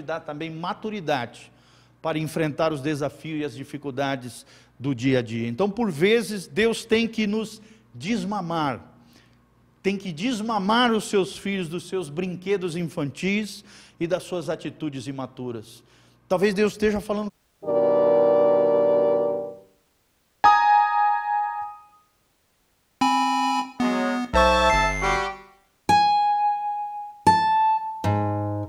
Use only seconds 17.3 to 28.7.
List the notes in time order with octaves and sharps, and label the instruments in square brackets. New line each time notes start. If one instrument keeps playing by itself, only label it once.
[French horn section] G2 B2 D#3 G4 A#4 D5
[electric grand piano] G#5 A#5 D#6
[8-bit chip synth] C4 G#5 B5
[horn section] F#3 G#3 [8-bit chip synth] B3
[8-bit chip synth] B1 C5 C#6 [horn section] E5 A5
[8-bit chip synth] G1 C7
[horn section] G3 F#4 G4
[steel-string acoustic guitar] G#5
A5
G#2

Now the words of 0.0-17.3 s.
dar também maturidade para enfrentar os desafios e as dificuldades do dia a dia. Então, por vezes, Deus tem que nos desmamar tem que desmamar os seus filhos dos seus brinquedos infantis e das suas atitudes imaturas. Talvez Deus esteja falando